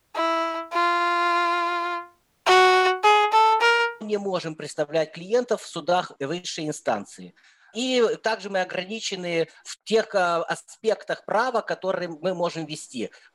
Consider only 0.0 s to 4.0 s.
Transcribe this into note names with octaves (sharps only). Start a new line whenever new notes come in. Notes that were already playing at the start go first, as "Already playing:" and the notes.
E4
F4
F#4
G#4
A4
A#4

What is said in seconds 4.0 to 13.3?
не можем представлять клиентов в судах высшей инстанции. И также мы ограничены в тех а, аспектах права, которые мы можем вести. К